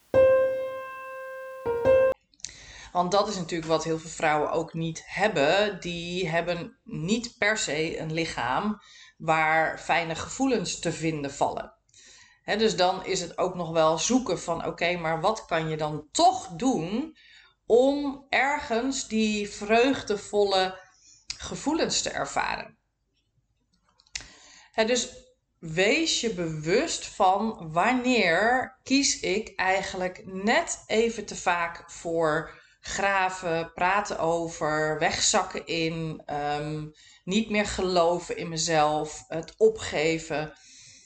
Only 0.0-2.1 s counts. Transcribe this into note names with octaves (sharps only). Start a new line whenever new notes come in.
C5
A#4
C5